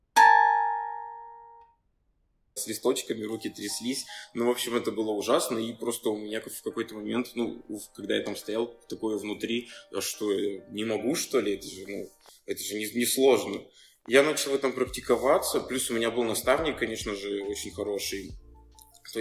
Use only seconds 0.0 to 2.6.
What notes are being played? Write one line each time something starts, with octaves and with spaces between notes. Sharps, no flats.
A#4 G#5 A5